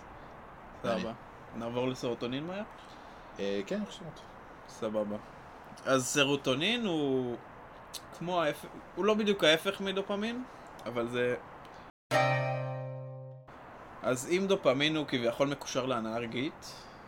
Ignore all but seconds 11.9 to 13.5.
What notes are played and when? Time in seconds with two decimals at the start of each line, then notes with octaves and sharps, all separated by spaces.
12.11 C3 D5 D#5 G5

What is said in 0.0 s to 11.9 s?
סבבה. נעבור לסרוטונין מהר? אה, כן, אני חושב. סבבה. אז סרוטונין הוא כמו ההפך, הוא לא בדיוק ההפך מדופמין, אבל זה...